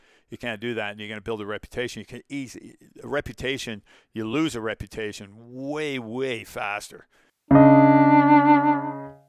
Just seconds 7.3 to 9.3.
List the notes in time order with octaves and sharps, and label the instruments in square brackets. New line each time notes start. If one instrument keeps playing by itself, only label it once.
[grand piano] C#3 D#5 [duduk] D4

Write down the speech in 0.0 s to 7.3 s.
You can't do that, and you're going to build a reputation. You can easy a reputation. You lose a reputation way, way faster